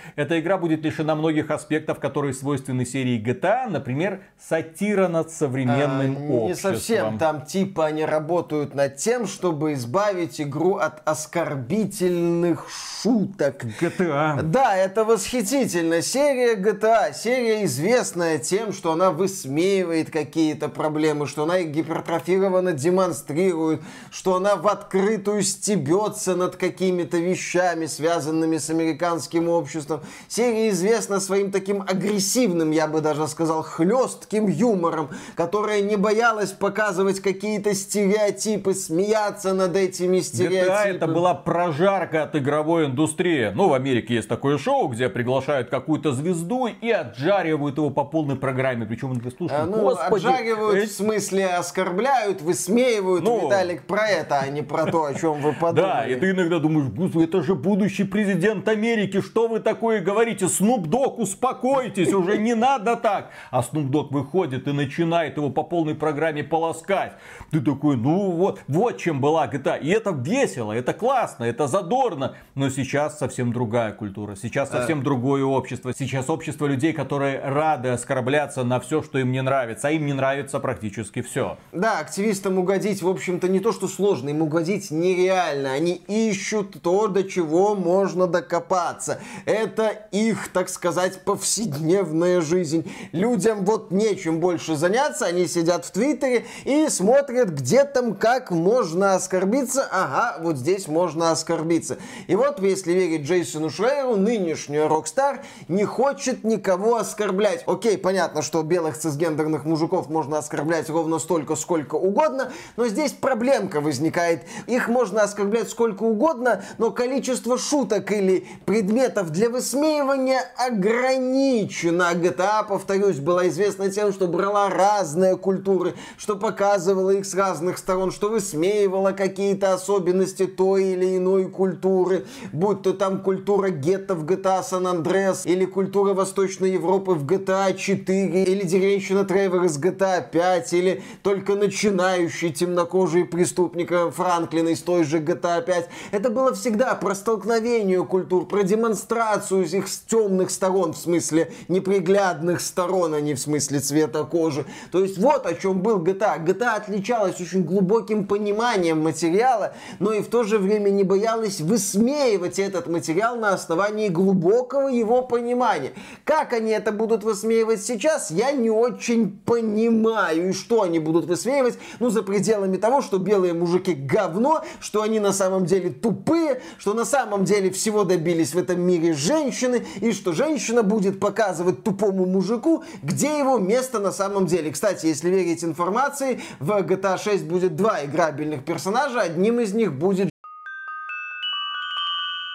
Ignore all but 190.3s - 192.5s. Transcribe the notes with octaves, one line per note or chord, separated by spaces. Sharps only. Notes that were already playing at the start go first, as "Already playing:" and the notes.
D#6
G6
D#6
F#6 E7
F#6
F#7
D6
F#6
G7
F#7
D6 G7
F#7
F#6